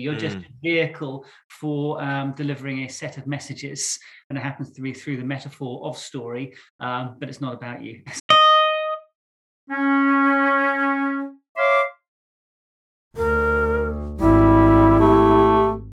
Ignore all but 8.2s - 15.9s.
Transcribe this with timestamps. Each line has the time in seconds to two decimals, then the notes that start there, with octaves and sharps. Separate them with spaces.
8.30 D#5
9.70 C#4
11.57 C#5 E5 F5 C6 D6
13.17 D2 A#4
14.20 G#1 G3 E4
15.00 A3 G4